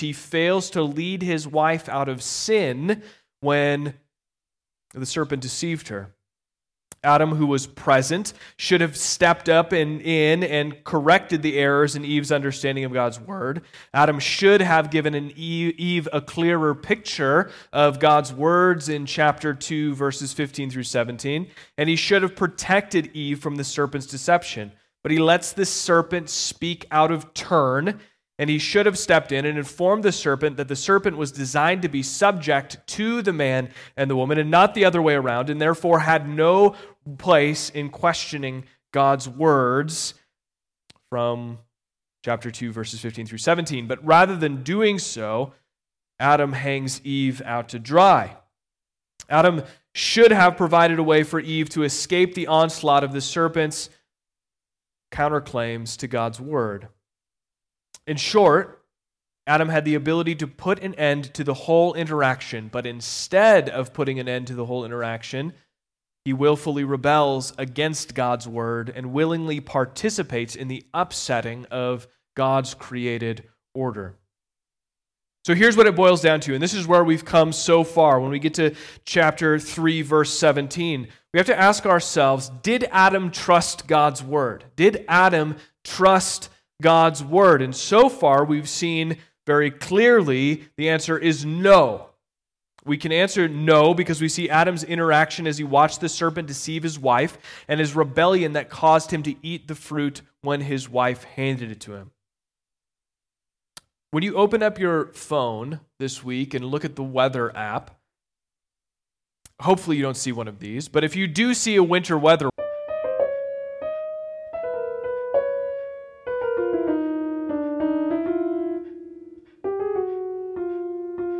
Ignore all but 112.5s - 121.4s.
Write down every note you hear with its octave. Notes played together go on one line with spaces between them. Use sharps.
D5
D#5
C5
C#5
D#5
E5
B4
A#4
B4
C#5
B4
A#4
F4
E4
D#4
D4
D#4
E4
F4
G4
G#4
F#4
F4
F4